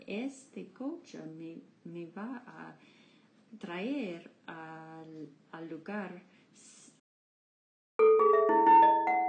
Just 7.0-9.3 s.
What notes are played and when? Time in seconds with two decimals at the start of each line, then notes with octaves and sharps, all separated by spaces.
7.99 A4
8.19 G#4
8.33 E5
8.49 E4
8.67 E4
8.82 D#5
9.07 F#5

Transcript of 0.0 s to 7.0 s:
este coche me, me va a traer al, al lugar